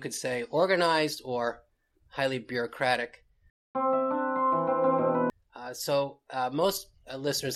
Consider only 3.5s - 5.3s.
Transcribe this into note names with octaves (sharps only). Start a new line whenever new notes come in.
C4
E5
D4
C6
E3
C4
C4
B2
B4